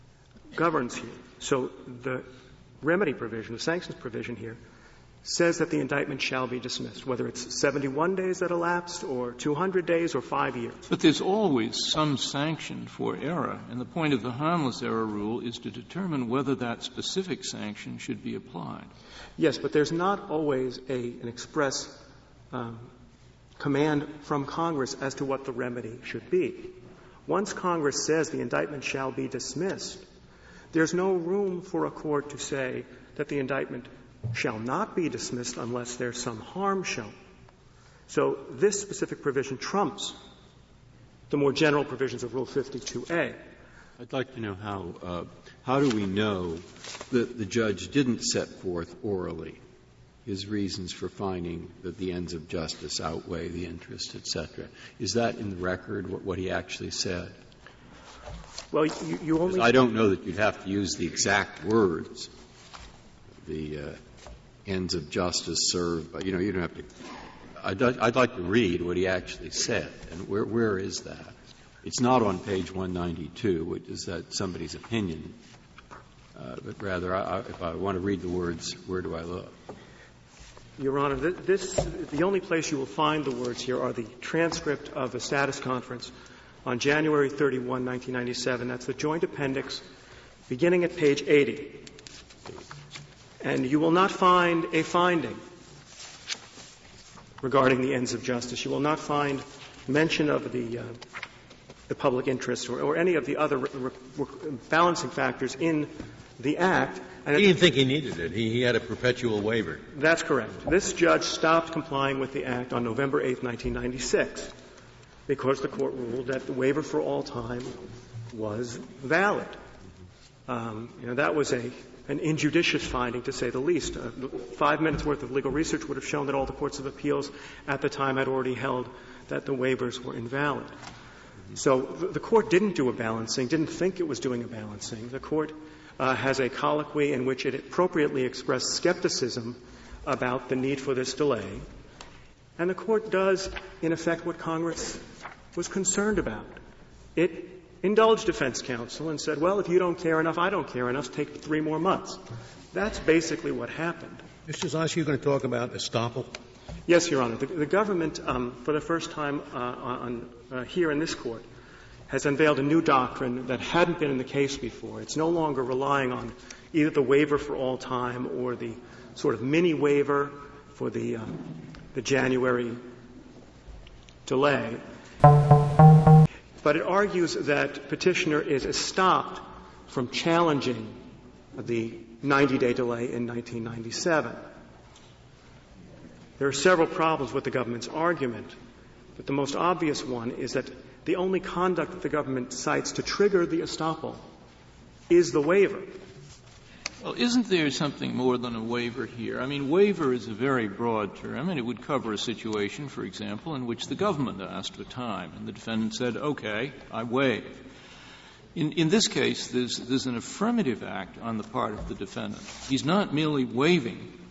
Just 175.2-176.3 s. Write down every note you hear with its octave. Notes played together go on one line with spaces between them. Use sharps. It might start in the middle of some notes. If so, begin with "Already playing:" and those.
D3
D3
D#3
D#3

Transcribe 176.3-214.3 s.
but it argues that petitioner is estopped from challenging the 90-day delay in 1997. There are several problems with the government's argument, but the most obvious one is that the only conduct that the government cites to trigger the estoppel is the waiver. Well, isn't there something more than a waiver here? I mean, waiver is a very broad term, and it would cover a situation, for example, in which the government asked for time, and the defendant said, okay, I waive. In, in this case, there's, there's an affirmative act on the part of the defendant. He's not merely waiving,